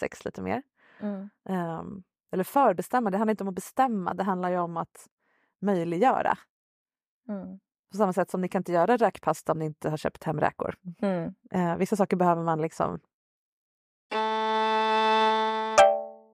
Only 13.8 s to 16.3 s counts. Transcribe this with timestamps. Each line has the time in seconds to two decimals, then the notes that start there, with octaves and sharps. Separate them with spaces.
14.11 A3
15.78 D5 E5 G5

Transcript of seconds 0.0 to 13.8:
sex lite mer. Mm. Ehm, eller förbestämma, det handlar inte om att bestämma, det handlar ju om att möjliggöra. Mm. På samma sätt som ni kan inte göra räkpasta om ni inte har köpt hem räkor. Mm. Eh, vissa saker behöver man liksom